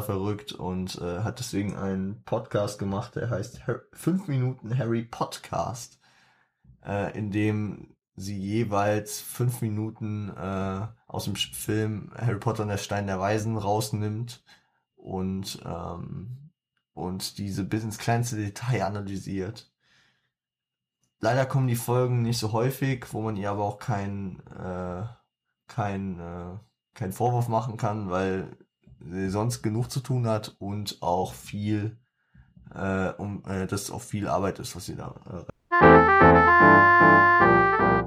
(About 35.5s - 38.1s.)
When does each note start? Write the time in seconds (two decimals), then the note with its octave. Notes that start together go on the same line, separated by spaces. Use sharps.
35.72 F4
35.81 E2 E3 A3 C4 G4
35.93 A4
36.08 G4
36.20 E2 E3 A3 C4 A4
36.34 A4
36.47 F4
36.60 G2 E3 A3
37.00 G2 E3 A3
37.40 C2 A#2 F3 G4
37.72 A4
37.79 C2 A#2 F3 G4